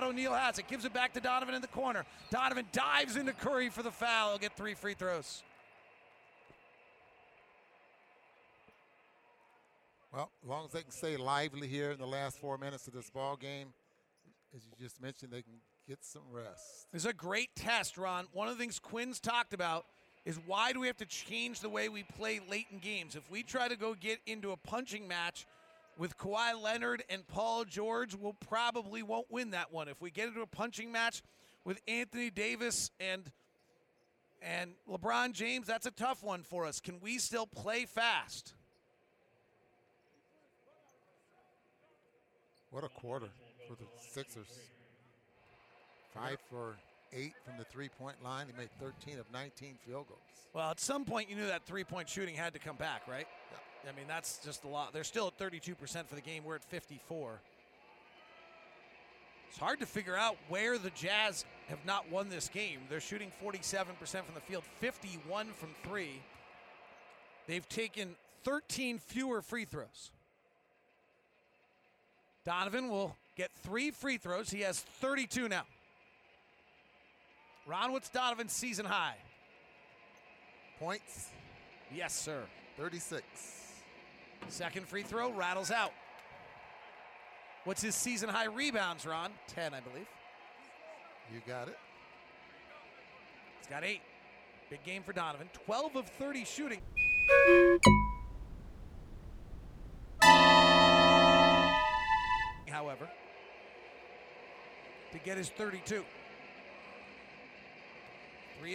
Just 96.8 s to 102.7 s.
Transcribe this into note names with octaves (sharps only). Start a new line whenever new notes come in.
D#7
B4 C#5
F4
G#1 B5 C#7
F2 C#4 D#5 E5 A5 B5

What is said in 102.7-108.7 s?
however, to get his 32. Three